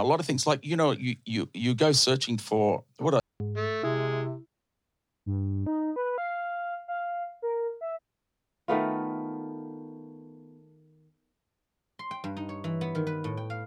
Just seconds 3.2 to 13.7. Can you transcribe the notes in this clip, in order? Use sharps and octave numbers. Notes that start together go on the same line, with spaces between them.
G#2
A3
C3 G#3 E4
G2
D#4
B4
F5
F5
A#4
E5
D#3 A3 B3 F4
C6
G5
G2
D#4
C#5
E3
B3
D#3
B4
A2
G5
F5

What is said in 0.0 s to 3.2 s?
A lot of things, like you know, you you you go searching for what did